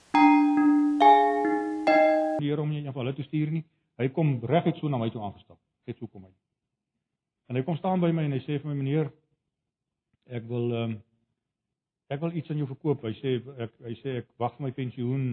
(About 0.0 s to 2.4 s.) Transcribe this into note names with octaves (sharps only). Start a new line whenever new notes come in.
D4 G5 A#5
D4
G#4 F5 G#5
D#4
D#4 D#5 G5